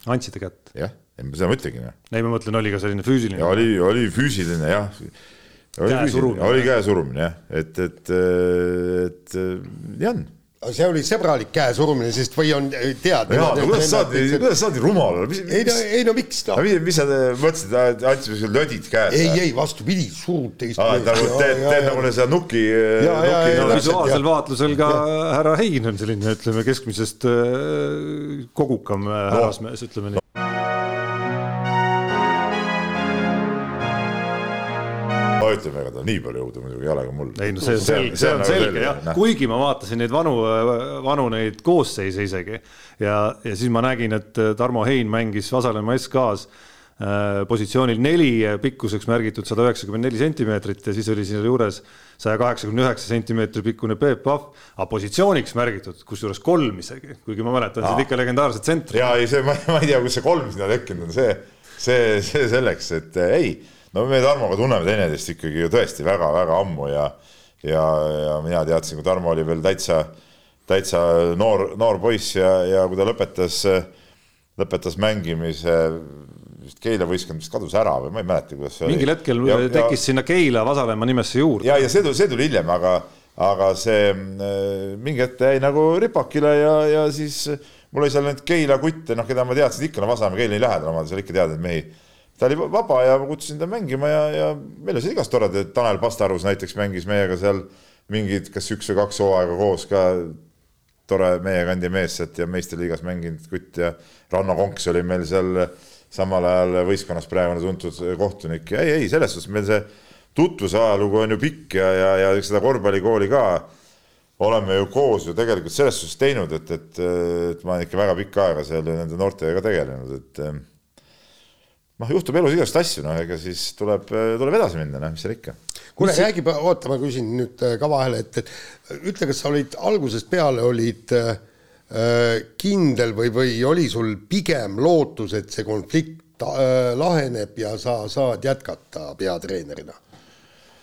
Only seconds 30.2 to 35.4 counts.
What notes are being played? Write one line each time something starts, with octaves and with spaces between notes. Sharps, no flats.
A#2 F#3 D#5 F#5
B2 F#3
F#5 A#5
F2 F3 G#3 F#5 A#5
G#5 B5
F2 C#3 F3 G#3 F5 G#5
A#2 F3 G#3 F5 G#5
A#2 G#3
D#5 F#5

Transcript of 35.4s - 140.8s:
no ütleme, ega tal nii palju jõudu muidugi ei ole ka mul. ei no see on selge, see on nagu selge jah, kuigi ma vaatasin neid vanu, vanu neid koosseise isegi ja, ja siis ma nägin, et Tarmo Hein mängis Vasa Saarema SK-s äh, positsioonil neli, pikkuseks märgitud sada üheksakümmend neli sentimeetrit ja siis oli siin juures saja kaheksakümne üheksa sentimeetri pikkune Peep Pahv, aga positsiooniks märgitud, kusjuures kolm isegi, kuigi ma mäletan seda ikka legendaarset tsentri. ja ei, see, ma ei tea, kus see kolm sinna tekkinud on, see, see, see selleks, et äh, ei, no me Tarmoga tunneme teineteist ikkagi ju tõesti väga-väga ammu ja, ja, ja mina teadsin, kui Tarmo oli veel täitsa, täitsa noor, noor poiss ja, ja kui ta lõpetas lõpetas mängimise, vist Keila võistkond vist kadus ära või ma ei mäleta, kuidas see oli. mingil hetkel ja, tekkis ja, sinna Keila Vasalemma nimesse juurde. ja, ja see tuli, see tuli hiljem, aga, aga see mingi hetk jäi nagu ripakile ja, ja siis mul oli seal neid Keila kutte, noh, keda ma teadsin ikka, no Vasalemma Keila nii lähedal, ma seal ikka teadnud mehi. ta oli vaba ja ma kutsusin ta mängima ja, ja meil olid igast toredad, Tanel Pastarus näiteks mängis meiega seal mingid, kas üks või kaks hooaega koos ka tore meie kandi mees sealt ja meistriliigas mänginud kutt ja Ranno Konks oli meil seal samal ajal võistkonnas praegune tuntud kohtunik ja ei, ei selles suhtes meil see tutvuse ajalugu on ju pikk ja, ja, ja seda korvpallikooli ka oleme ju koos ju tegelikult selles suhtes teinud, et, et, et ma olen ikka väga pikka aega seal nende noortega tegelenud, et noh, juhtub elus igast asju, noh, ega siis tuleb, tuleb edasi minna, noh, mis seal ikka. Kuule, räägi, oota, ma küsin nüüd äh, ka vahele, et, et ütle, kas sa olid algusest peale olid äh, kindel või, või oli sul pigem lootus, et see konflikt äh, laheneb ja sa saad jätkata peatreenerina?